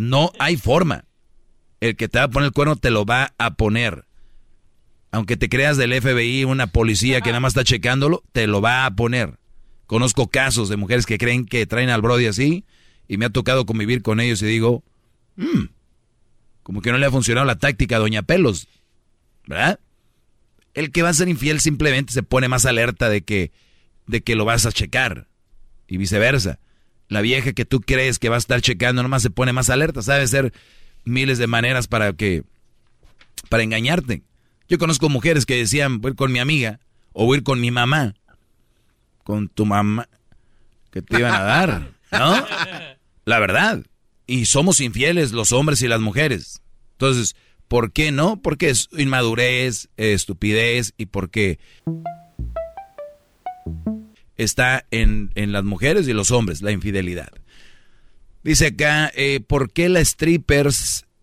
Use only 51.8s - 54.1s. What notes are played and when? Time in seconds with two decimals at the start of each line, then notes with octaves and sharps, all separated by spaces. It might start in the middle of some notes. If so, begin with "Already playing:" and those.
51.87 E3
52.06 F5
52.39 A#1
52.56 E5
52.77 G5
52.98 D5
53.46 F#5
53.66 E2
53.87 A3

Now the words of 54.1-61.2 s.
está en, en las mujeres y los hombres la infidelidad. Dice acá, eh, ¿por qué las strippers